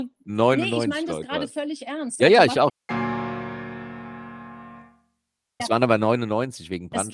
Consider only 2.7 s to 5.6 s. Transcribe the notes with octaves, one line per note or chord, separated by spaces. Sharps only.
D2 A#2 F#3 A#3 G#5 C7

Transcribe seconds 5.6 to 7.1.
Es waren aber 99 wegen Brandschutz.